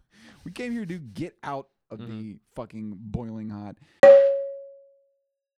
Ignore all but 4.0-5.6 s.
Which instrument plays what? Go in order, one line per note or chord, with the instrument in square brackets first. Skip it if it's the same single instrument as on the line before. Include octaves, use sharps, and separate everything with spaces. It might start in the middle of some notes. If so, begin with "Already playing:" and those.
[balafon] C#5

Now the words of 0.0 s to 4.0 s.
We came here to get out of the fucking boiling hot.